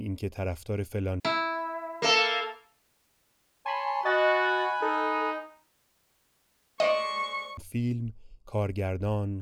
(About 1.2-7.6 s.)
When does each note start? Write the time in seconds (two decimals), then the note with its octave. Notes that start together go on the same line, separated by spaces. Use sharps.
1.25 E4
2.02 A#3 A4
3.66 C#5 G#5 A5 B5 C6
4.05 F#4 D#5 G#5 B5 F#6 A6
4.82 D#4 A4
6.80 G#3 C5 D5 D#5 C#6